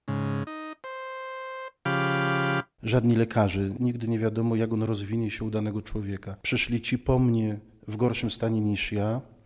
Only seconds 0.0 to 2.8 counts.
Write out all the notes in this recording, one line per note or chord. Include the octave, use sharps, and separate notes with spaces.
G#2 C#3
D#4
C5
C#3 F3 G4 F5 B5 D6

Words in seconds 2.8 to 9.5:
Żadni lekarze, nigdy nie wiadomo, jak on rozwinie się u danego człowieka. Przyszli ci po mnie w gorszym stanie niż ja